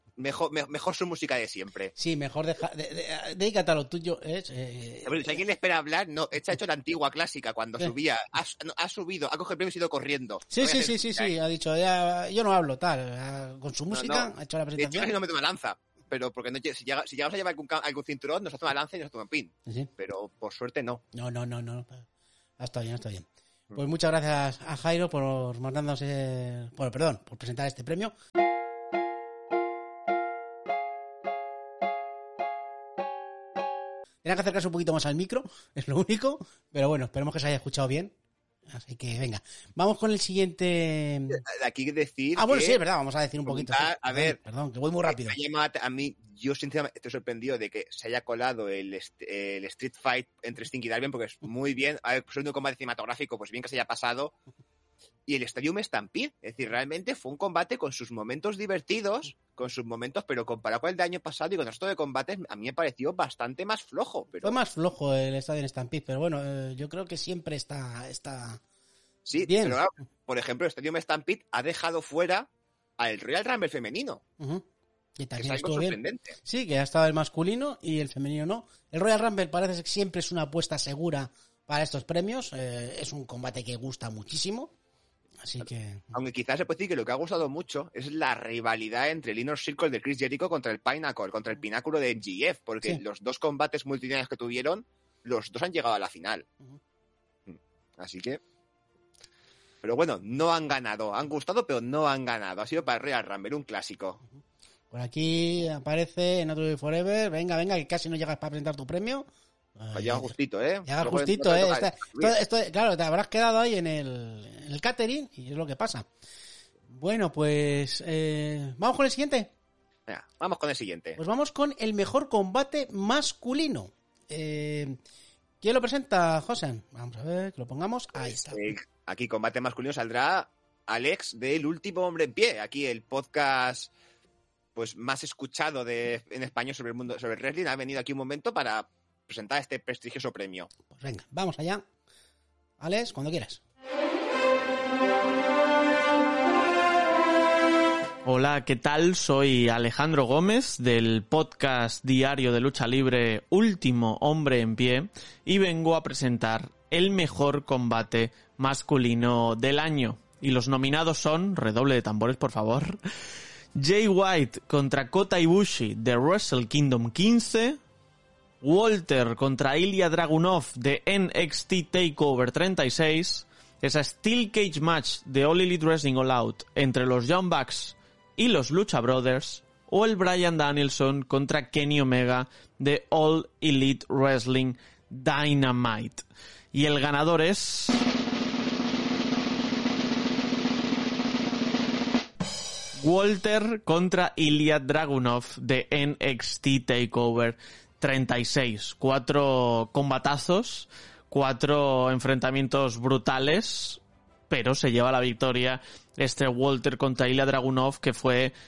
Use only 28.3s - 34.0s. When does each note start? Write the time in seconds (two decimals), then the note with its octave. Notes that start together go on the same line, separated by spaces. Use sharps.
28.35 F4 A#4 F5 G#5
28.92 F4 A#4 F5 G#5
29.51 F4 A#4 F5 G#5
30.08 F4 A#4 F5 G#5
30.66 G#4 C#5 F5 G#5
31.24 G#4 C#5 F5 G#5
31.82 G#4 C#5 F5 G#5
32.39 G#4 C#5 F5 G#5
32.98 G4 C#5 G#5
33.56 G4 C#5 G#5